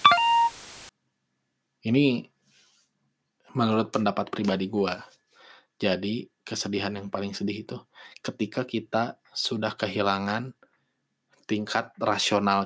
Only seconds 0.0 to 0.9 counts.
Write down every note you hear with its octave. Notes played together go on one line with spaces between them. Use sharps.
D6
F5
A#5